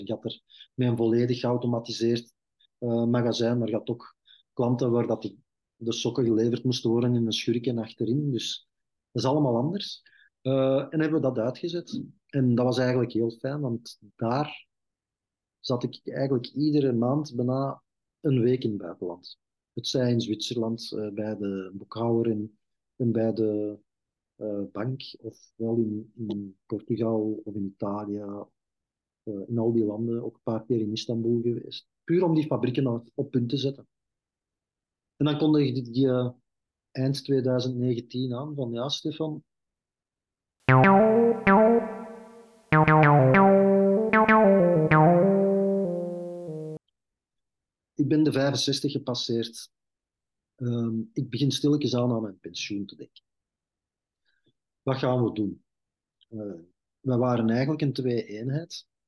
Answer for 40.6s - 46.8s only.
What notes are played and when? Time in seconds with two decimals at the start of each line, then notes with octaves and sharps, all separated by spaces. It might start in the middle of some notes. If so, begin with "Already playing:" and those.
40.69 C3
40.84 G3
41.00 A3
41.15 A#3
41.47 G3
41.57 A3
41.68 A#3
42.72 D#3
42.87 D#3
43.03 D3
43.19 C3
43.34 G3
43.97 A3
44.13 A3
44.28 A3
44.44 G3
44.60 F3
44.75 D#3
44.91 D#3
45.07 F3
45.22 G3
45.85 F3
46.48 D#3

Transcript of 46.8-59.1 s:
ik ben de 65 gepasseerd. Um, ik begin stilletjes aan aan mijn pensioen te denken. Wat gaan we doen? Uh, we waren eigenlijk een twee-eenheid.